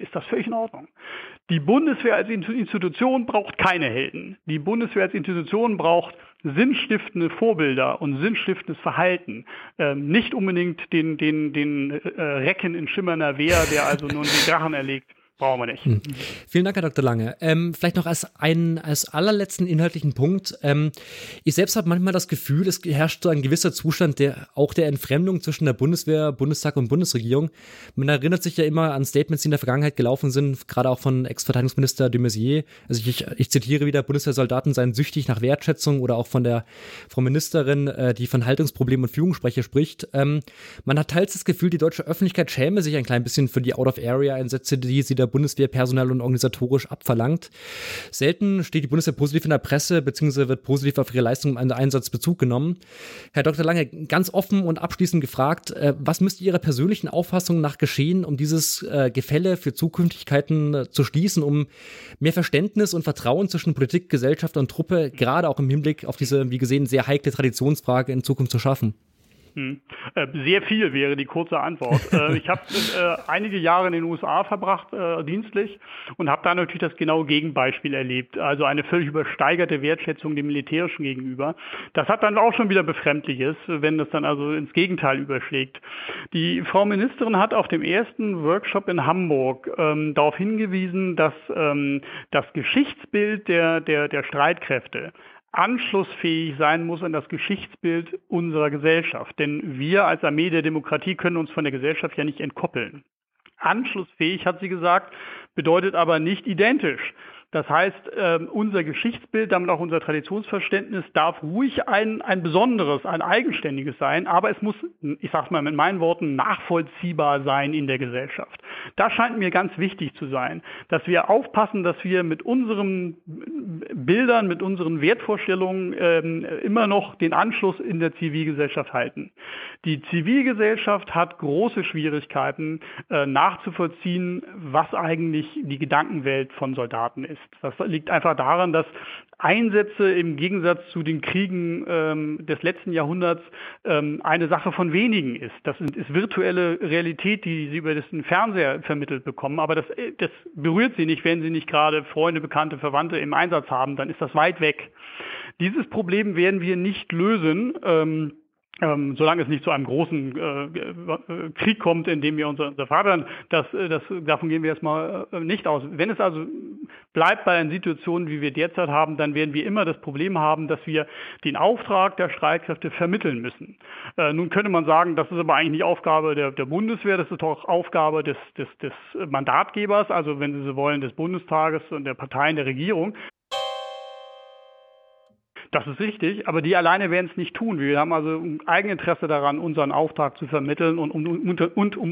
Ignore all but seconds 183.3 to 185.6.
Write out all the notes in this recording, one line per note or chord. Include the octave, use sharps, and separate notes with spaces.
C5 C#5 D#5 G5 A5 C6